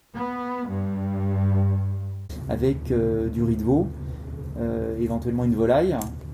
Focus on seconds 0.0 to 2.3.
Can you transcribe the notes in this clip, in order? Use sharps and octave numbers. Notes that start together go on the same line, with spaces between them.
B3
G2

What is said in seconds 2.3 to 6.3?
avec euh, du riz de veau, éventuellement une volaille.